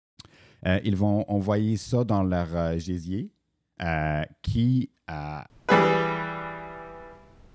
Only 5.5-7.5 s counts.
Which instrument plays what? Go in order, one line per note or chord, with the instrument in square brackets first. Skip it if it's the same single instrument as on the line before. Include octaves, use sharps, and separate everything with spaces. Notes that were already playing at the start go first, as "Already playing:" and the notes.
[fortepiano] E3 G3 G#4 B4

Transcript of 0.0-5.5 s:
ils vont envoyer ça dans leur gésier qui,